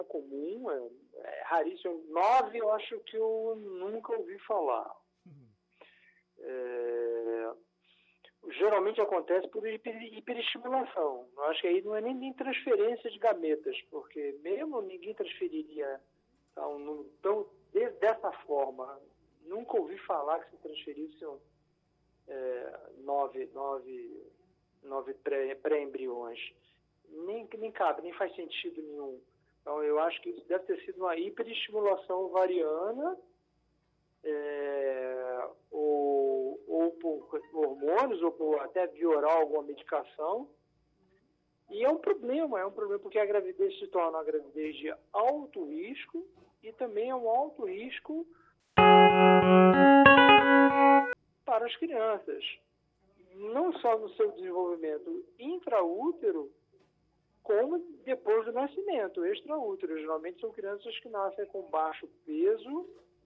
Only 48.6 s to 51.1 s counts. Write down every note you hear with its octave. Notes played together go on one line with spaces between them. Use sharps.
F#3 G#4
F#3
F#3
C#4
C#4 C#5
B4
G#4
C#4 B4
C#4